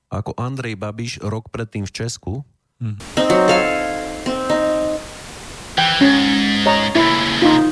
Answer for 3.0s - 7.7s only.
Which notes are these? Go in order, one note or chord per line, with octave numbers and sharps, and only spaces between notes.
C4 D#4
F#3
A4 F5 G#5
C4
D#4
E3 G5
G#2 C#4
C#5 D#5 A#5
A#2 C#3 E4
D#4 F4